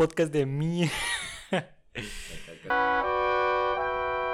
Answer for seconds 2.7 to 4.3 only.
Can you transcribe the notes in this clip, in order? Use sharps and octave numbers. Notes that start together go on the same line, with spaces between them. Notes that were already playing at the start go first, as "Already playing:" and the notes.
Already playing: C#4 E4 B4 F#5
F#4 B4 D5 G5
F#4 B4 E5 G5